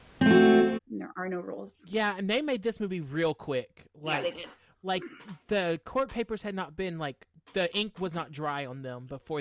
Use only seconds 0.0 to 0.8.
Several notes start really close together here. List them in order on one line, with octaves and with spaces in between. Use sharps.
C4 A3 F#4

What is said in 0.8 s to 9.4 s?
And there are no rules. Yeah, and they made this movie real quick. Like, yeah, they did. like the court papers had not been like the ink was not dry on them before